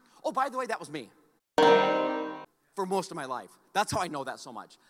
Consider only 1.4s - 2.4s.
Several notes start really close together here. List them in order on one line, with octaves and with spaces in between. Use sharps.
D#3 C4 G3